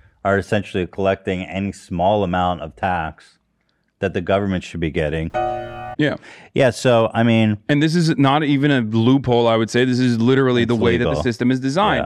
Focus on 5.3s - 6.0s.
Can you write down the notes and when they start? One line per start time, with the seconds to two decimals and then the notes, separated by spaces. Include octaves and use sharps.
5.34 A#2 D#5 F#5